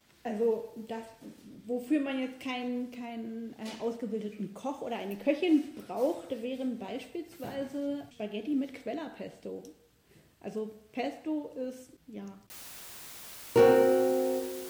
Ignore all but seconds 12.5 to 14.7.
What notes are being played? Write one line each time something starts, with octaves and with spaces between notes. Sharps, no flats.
C4 F#4 A#4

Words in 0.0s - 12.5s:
Also das, wofür man jetzt keinen, keinen äh, ausgebildeten Koch oder eine Köchin braucht, wären beispielsweise Spaghetti mit Quellerpesto. Also Pesto ist ja